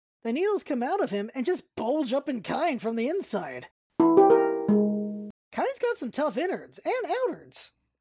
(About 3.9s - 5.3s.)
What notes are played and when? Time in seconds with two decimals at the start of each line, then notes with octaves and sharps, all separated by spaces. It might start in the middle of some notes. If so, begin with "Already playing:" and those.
4.00 E4
4.17 G4
4.30 A#4
4.69 G#3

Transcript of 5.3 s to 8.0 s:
Kine's got some tough innards and outards.